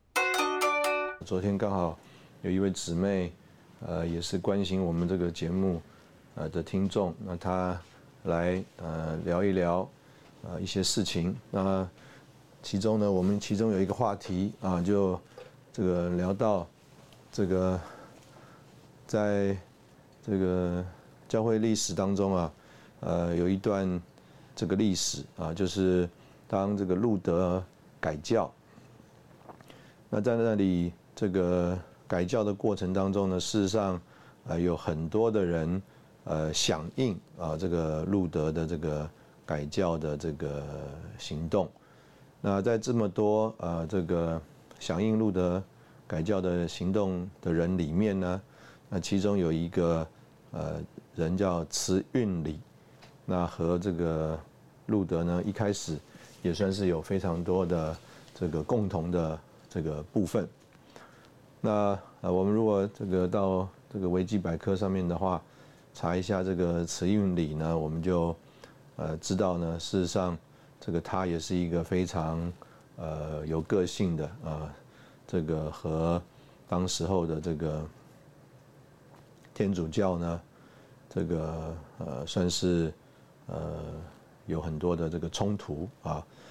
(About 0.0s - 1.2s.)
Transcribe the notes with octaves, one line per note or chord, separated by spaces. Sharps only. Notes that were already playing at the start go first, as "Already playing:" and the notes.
F#4 C5
F#5
D4 D#5
D4 D5
F#4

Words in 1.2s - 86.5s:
昨天刚好有一位姊妹，呃，也是关心我们这个节目呃的听众，那她来呃聊一聊呃一些事情。那其中呢，我们其中有一个话题啊，就这个聊到这个在这个教会历史当中啊，呃，有一段这个历史啊，就是。当这个路德改教，那在那里这个改教的过程当中呢，事实上啊有很多的人呃响应啊这个路德的这个改教的这个行动。那在这么多呃这个响应路德改教的行动的人里面呢，那其中有一个呃人叫慈运礼，那和这个路德呢一开始。也算是有非常多的这个共同的这个部分。那呃，我们如果这个到这个维基百科上面的话，查一下这个词韵理呢，我们就呃知道呢，事实上这个他也是一个非常呃有个性的呃，这个和当时候的这个天主教呢，这个呃算是呃。有很多的这个冲突啊，